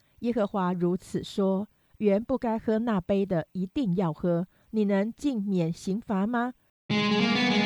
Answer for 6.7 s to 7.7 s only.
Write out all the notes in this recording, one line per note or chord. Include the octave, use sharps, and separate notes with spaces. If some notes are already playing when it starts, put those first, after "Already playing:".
G#3
G#3
A#3
B3
G#3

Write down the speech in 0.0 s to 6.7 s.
耶和华如此说：原不该喝那杯的，一定要喝。你能尽免刑罚吗？